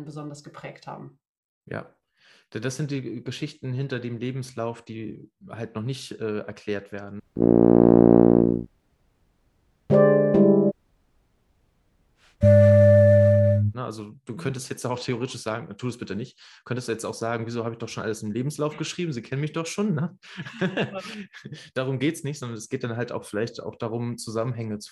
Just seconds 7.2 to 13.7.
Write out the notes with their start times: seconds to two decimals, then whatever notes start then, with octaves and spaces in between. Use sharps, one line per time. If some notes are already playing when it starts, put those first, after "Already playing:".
7.38 A#1
9.90 D3 G#3 G4 C5 D5
10.34 G3 G#3 E4
12.43 G#2 D5